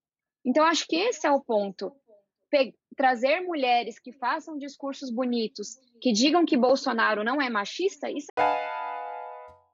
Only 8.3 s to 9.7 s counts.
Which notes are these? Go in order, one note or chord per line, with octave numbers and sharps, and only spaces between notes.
B4 D#5 F5 F#5 G#5 A5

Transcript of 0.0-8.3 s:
Então, acho que esse é o ponto. Pe trazer mulheres que façam discursos bonitos, que digam que Bolsonaro não é machista, isso